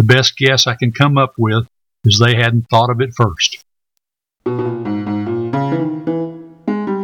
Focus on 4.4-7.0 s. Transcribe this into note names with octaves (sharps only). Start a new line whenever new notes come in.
B2
B2
A#2
G#2
G#2
A#2
C#3
E3
D#3
E3
G#3
G3